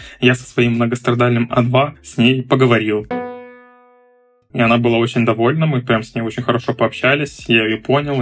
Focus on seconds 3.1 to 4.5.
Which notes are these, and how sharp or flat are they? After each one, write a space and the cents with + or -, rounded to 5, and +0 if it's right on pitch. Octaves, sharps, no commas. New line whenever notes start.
B3 -10